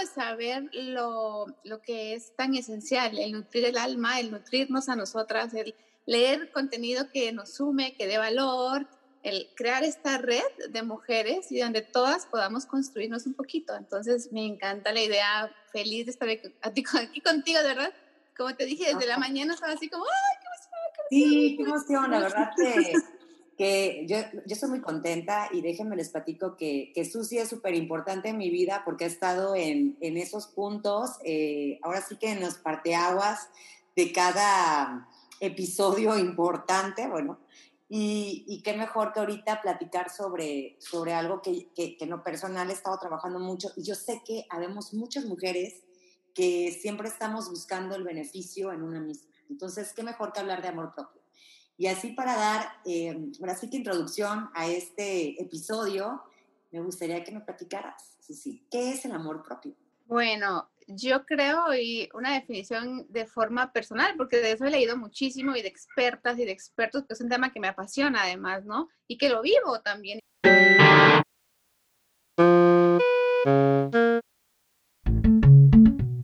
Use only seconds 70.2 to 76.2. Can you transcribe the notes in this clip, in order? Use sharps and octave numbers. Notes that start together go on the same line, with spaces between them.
F#3 G3 G4 B6
D3 D#3
F3
B4
C#3
A#3
A1
A3
C#3
A3
C#4
B2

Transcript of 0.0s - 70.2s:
de saber lo, lo, que es tan esencial, el nutrir el alma, el nutrirnos a nosotras, el leer contenido que nos sume, que dé valor, el crear esta red de mujeres y donde todas podamos construirnos un poquito. Entonces me encanta la idea, feliz de estar aquí, contigo, de verdad. Como te dije, desde la mañana estaba así como, ¡ay, qué emoción! Qué emoción! Sí, qué emoción, la verdad que que yo, yo estoy muy contenta y déjenme les platico que, que Susi es súper importante en mi vida porque ha estado en, en esos puntos, eh, ahora sí que en los parteaguas de cada episodio importante, bueno, y, y, qué mejor que ahorita platicar sobre, sobre algo que, que, que, en lo personal he estado trabajando mucho y yo sé que habemos muchas mujeres que siempre estamos buscando el beneficio en una misma. Entonces, qué mejor que hablar de amor propio. Y así para dar, eh, ahora sí que introducción a este episodio, me gustaría que me platicaras, sí, ¿qué es el amor propio? Bueno, yo creo y una definición de forma personal, porque de eso he leído muchísimo y de expertas y de expertos, que es un tema que me apasiona además, ¿no? Y que lo vivo también